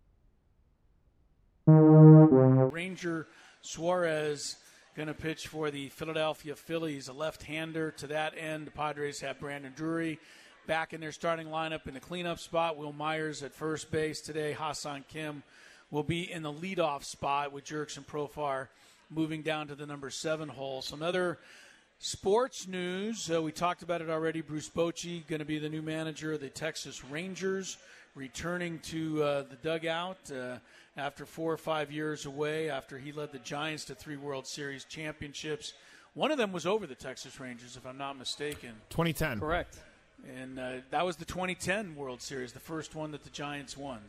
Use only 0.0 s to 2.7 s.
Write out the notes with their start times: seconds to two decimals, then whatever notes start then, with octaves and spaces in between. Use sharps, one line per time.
1.67 D#3
2.31 C3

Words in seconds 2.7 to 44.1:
Ranger Suarez going to pitch for the Philadelphia Phillies, a left-hander. To that end, the Padres have Brandon Drury back in their starting lineup in the cleanup spot. Wil Myers at first base today. Ha-Seong Kim will be in the leadoff spot with Jurickson Profar moving down to the number seven hole. Some other sports news. Uh, we talked about it already. Bruce Bochy going to be the new manager of the Texas Rangers, returning to uh, the dugout uh, after four or five years away. After he led the Giants to three World Series championships. One of them was over the Texas Rangers, if I'm not mistaken. 2010. Correct. And uh, that was the 2010 World Series, the first one that the Giants won.